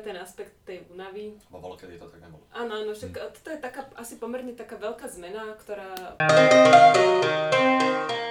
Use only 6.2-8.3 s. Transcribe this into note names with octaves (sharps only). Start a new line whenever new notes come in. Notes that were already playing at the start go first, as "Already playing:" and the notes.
Already playing: D#3
D#5
C4
D#5
D#3
F5
F#3 D#5
D#3
C4
D#3
A#3